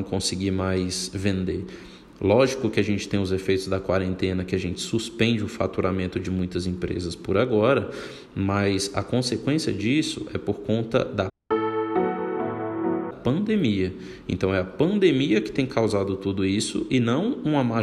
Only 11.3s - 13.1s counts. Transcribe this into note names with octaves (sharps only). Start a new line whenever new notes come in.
A2 A4
F#3 B3 F#4
A2 E4
F#3 B3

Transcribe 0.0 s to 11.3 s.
conseguir mais vender. Lógico que a gente tem os efeitos da quarentena, que a gente suspende o faturamento de muitas empresas por agora, mas a consequência disso é por conta da